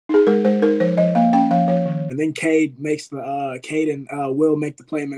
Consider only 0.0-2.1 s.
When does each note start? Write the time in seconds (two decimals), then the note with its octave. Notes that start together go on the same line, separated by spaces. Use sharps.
0.09 D#4 G#4
0.27 G#3 A#4
0.45 G#3 C5
0.62 D#4 A#4
0.80 F3 C5
0.97 F3 D#5
1.15 A#3 F5
1.33 C#4 G5
1.51 F3 F5
1.68 F3 C#5
1.86 D#3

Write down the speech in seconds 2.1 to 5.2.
And then Cade makes the uh, Cade and uh, Will make the play, man.